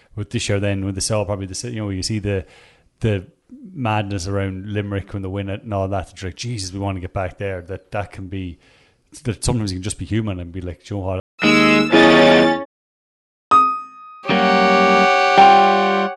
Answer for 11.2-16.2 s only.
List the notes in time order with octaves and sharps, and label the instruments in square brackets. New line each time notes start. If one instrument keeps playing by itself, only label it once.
[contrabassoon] D#2 [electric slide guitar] G#3 [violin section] E6
[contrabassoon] E2 [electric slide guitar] G2 F4 D#5 [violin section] C#4 A6 [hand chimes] E4 G#4
[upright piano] D#6
[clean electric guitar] F#2 G3 A#3 [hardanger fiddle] G4 [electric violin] C#5 F#5
[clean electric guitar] G3 F4 [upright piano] G5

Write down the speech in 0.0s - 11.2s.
with this year. Then with the saw probably the you know you see the the madness around Limerick when they win it and all that. It's like Jesus, we want to get back there. That that can be that sometimes you can just be human and be like, "Do you know what?